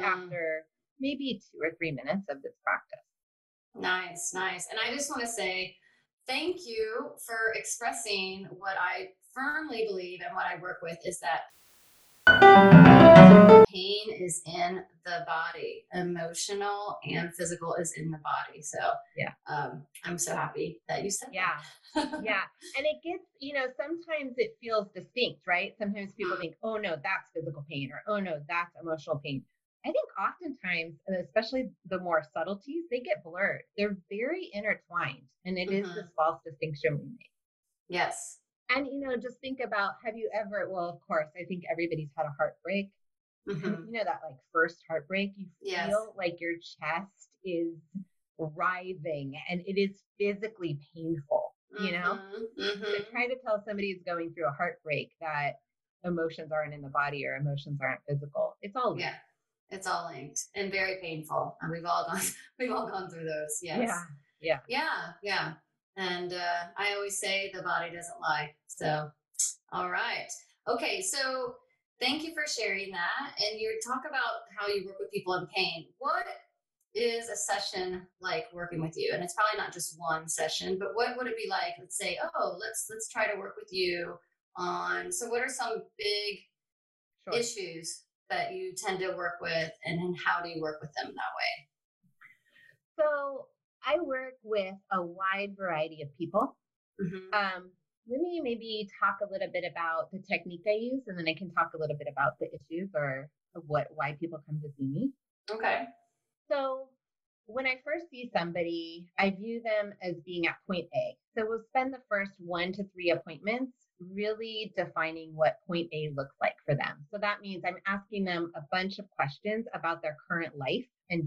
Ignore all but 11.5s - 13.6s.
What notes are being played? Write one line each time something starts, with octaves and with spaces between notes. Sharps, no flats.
F#6
G4
G3
F2
C2
E4
F#3
G#3
A4